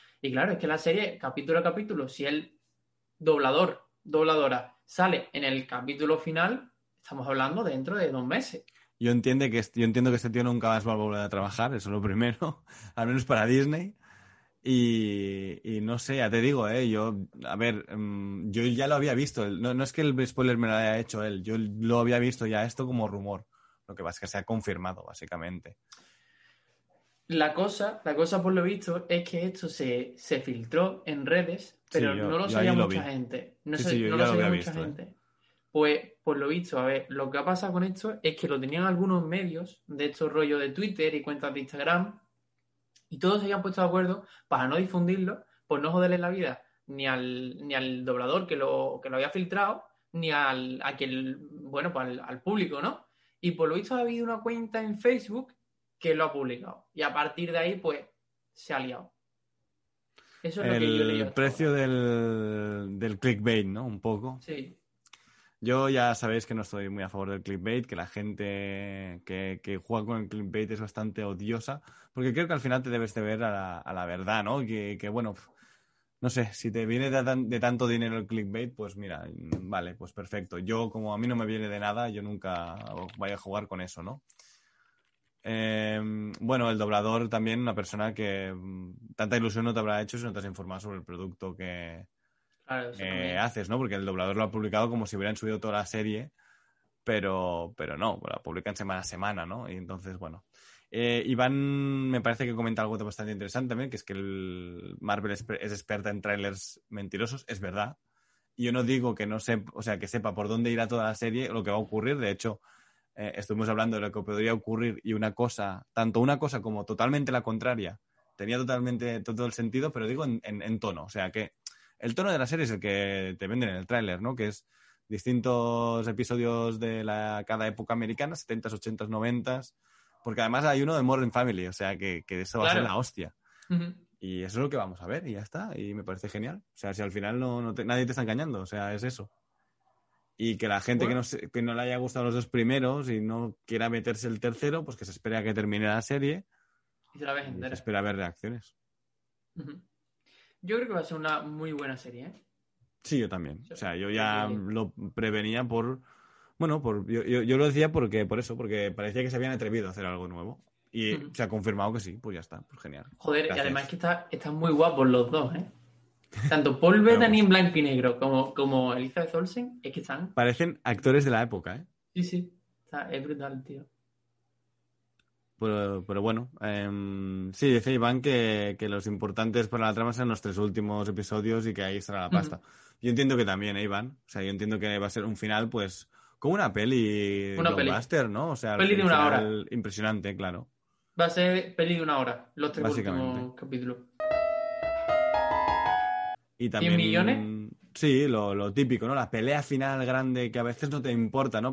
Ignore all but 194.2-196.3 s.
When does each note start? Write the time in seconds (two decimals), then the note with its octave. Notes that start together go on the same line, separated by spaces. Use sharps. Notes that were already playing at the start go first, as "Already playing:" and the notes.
Already playing: D#5
194.31 E5
194.83 E5
195.08 D#5 F5
195.34 G#5 A#5
195.51 A5 B5
195.68 G#5 A#5
195.86 F#5 G#5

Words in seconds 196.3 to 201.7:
Y también, millones? Sí, lo, lo típico, ¿no? La pelea final grande que a veces no te importa, ¿no?